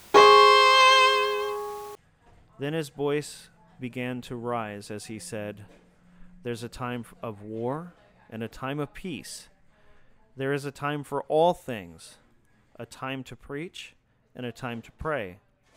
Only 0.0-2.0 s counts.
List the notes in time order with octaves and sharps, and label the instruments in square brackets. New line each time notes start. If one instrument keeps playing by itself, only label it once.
[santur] G#4 C#6 D#6 [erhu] C5